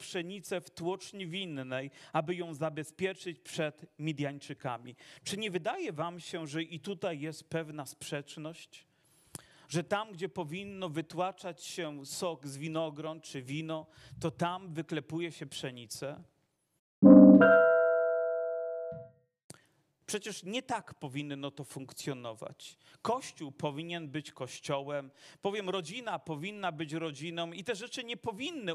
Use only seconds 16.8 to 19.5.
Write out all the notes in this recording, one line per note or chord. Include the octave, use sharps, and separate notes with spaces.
G3 B3 C#4 D4 C5 D#5
B4 E5 F6 G6